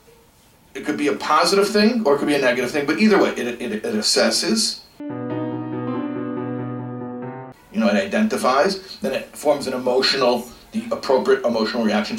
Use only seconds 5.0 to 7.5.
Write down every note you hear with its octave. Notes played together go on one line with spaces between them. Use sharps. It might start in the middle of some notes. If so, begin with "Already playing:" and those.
Already playing: D4
B2
B2 D#4
B2
B2
C4
B2 D4
B2
B2
B2
B2
B2
C3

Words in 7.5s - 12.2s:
you know, it identifies, then it forms an emotional, the appropriate emotional reaction.